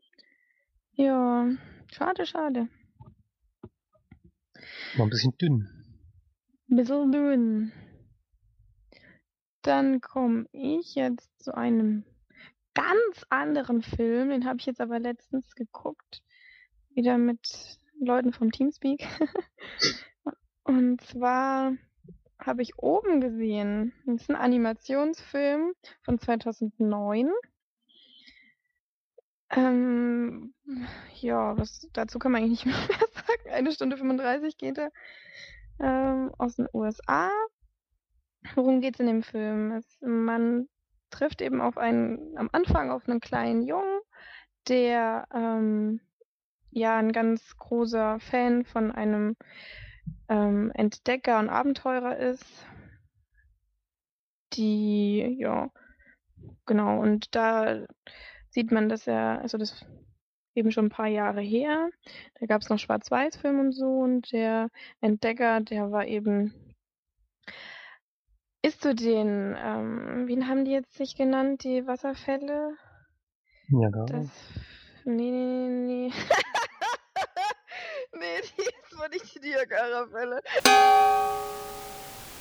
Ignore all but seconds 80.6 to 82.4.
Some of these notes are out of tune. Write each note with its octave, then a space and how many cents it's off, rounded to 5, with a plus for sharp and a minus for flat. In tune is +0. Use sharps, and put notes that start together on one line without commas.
G#4 +0 C#5 +35 G5 -15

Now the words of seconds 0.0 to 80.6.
Ja, schade, schade. War ein bisschen dünn. Ein bisschen dünn. Dann komme ich jetzt zu einem ganz anderen Film. Den habe ich jetzt aber letztens geguckt. Wieder mit Leuten vom Teamspeak. Und zwar habe ich oben gesehen. Das ist ein Animationsfilm von 2009. Ähm, ja, was dazu kann man eigentlich nicht mehr sagen. Eine Stunde 35 geht er. Ähm, aus den USA. worum geht's in dem Film? Es, man trifft eben auf einen, am Anfang auf einen kleinen Jungen, der ähm, ja ein ganz großer Fan von einem ähm, Entdecker und Abenteurer ist, die, ja, genau, und da sieht man, dass er, also das eben schon ein paar Jahre her, da gab es noch Schwarz-Weiß-Film und so, und der Entdecker, der war eben, ist zu den, ähm, wie haben die jetzt sich genannt, die Wasserfälle? Ja, da. Das, nee, nee, nee, nee. nee, die das war nicht die Niagara-Fälle.